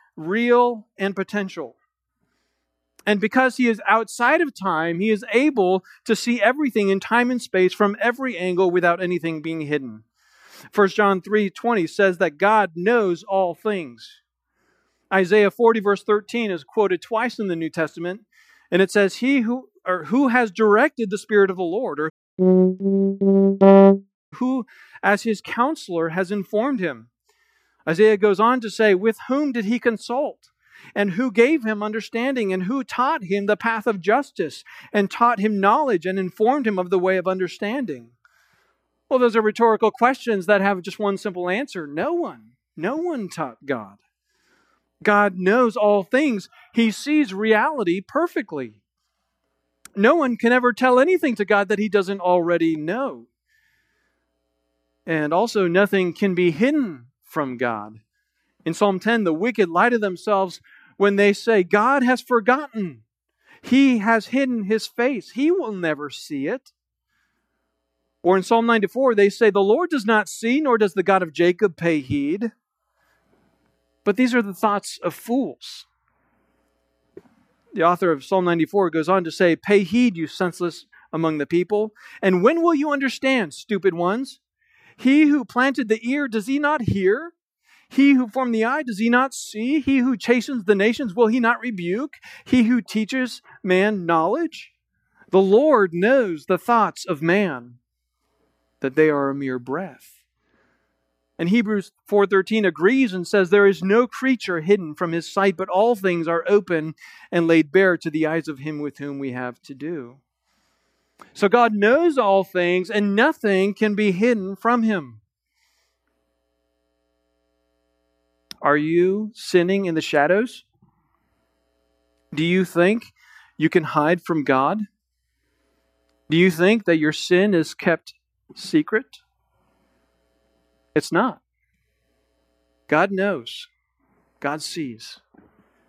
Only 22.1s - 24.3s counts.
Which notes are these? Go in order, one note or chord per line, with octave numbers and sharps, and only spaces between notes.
F#3
G3
G3
G3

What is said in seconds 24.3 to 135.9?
who as his counselor has informed him. Isaiah goes on to say, with whom did he consult? And who gave him understanding? And who taught him the path of justice? And taught him knowledge and informed him of the way of understanding? Well, those are rhetorical questions that have just one simple answer no one. No one taught God. God knows all things, He sees reality perfectly. No one can ever tell anything to God that He doesn't already know. And also, nothing can be hidden from God. In Psalm 10, the wicked lie to themselves when they say, God has forgotten. He has hidden his face. He will never see it. Or in Psalm 94, they say, The Lord does not see, nor does the God of Jacob pay heed. But these are the thoughts of fools. The author of Psalm 94 goes on to say, Pay heed, you senseless among the people. And when will you understand, stupid ones? He who planted the ear, does he not hear? He who formed the eye, does he not see? He who chastens the nations, will he not rebuke? He who teaches man knowledge? The Lord knows the thoughts of man, that they are a mere breath. And Hebrews 4:13 agrees and says there is no creature hidden from his sight but all things are open and laid bare to the eyes of him with whom we have to do. So God knows all things and nothing can be hidden from him. Are you sinning in the shadows? Do you think you can hide from God? Do you think that your sin is kept secret? It's not. God knows. God sees.